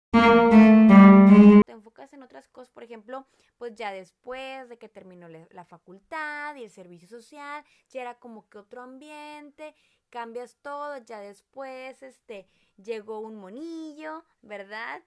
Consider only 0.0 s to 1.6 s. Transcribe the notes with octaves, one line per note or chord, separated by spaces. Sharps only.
A#3
A3
G3
G#3